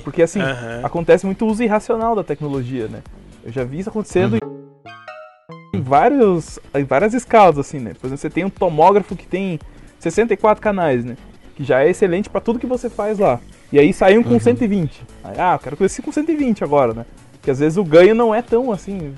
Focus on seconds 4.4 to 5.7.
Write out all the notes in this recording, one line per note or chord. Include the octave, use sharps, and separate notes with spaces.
D3 C#4 G#4 A4
A2 F5 C#6 D#6 G6
D#5 F#5 E6 F6
E3 C6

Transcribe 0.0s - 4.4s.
porque assim, uhum. acontece muito uso irracional da tecnologia, né? Eu já vi isso acontecendo uhum.